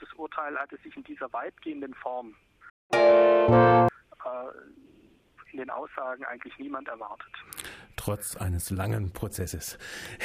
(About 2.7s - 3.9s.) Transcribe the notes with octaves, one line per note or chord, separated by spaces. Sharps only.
F3 A3 F4 A#4 D5 G#5
A#2 F3 A#3 A4 C5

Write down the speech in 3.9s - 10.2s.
äh, in den Aussagen eigentlich niemand erwartet. Trotz eines langen Prozesses.